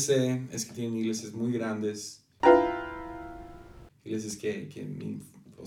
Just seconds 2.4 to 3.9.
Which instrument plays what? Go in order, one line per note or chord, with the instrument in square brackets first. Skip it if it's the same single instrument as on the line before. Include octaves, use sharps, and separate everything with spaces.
[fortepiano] E4 F4 B4 G5 A#5